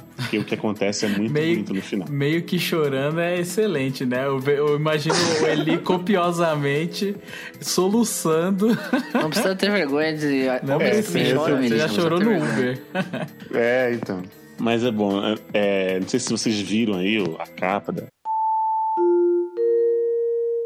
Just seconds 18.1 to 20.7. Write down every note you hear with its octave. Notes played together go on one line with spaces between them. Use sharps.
A5
F4
A#4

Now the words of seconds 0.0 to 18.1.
Porque o que acontece é muito Meio- bonito no final. Meio que chorando é excelente, né? Eu, eu imagino o Eli copiosamente soluçando. Não precisa ter vergonha de. Não É, precisa, sim, chora, eu- você já chorou no. Uber. É, então. Mas é bom. é- é, não sei se vocês viram aí a capa da.